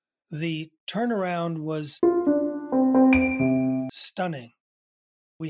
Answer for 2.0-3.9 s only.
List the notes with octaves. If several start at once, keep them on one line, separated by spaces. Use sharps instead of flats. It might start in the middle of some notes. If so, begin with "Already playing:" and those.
F4
D4
C4
C4
D7
C3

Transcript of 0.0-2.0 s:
the turnaround was